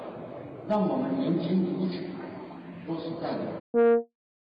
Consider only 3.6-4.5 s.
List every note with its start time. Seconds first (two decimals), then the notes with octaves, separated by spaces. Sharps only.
3.74 A#3